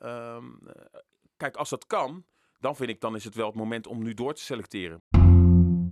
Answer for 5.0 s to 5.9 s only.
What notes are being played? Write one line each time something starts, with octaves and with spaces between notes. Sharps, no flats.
F2 F3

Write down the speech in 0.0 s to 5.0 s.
Ehm, eh, kijk, als dat kan, dan vind ik dan is het wel het moment om nu door te selecteren.